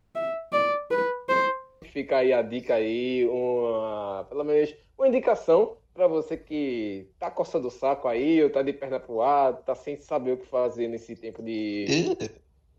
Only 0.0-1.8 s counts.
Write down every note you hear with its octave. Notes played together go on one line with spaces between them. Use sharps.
E5
D5
B4
C5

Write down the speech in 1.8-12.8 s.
Fica aí a dica aí, uma, pelo menos uma indicação para você que tá coçando o saco aí, ou tá de perna pro ar, tá sem saber o que fazer nesse tempo de.